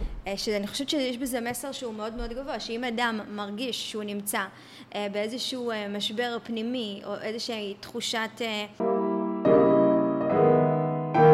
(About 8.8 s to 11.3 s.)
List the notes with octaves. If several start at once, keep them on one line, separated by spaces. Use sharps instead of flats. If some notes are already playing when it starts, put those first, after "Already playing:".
Already playing: G3 A#3 E4 E5
C#3 G3 A#3 C#4 E4 D#5
D#5
D#3 G#3 B3 E5
D#3 A#3 E4 G5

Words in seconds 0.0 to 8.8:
אה, שאני חושבת שיש בזה מסר שהוא מאוד מאוד גבוה, שאם אדם מרגיש שהוא נמצא אה, באיזשהו משבר פנימי או איזושהי תחושת